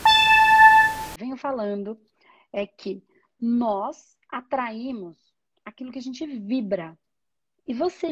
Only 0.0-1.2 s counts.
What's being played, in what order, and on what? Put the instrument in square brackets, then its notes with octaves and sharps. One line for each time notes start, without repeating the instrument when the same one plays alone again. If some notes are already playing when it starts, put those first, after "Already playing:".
[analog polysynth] A5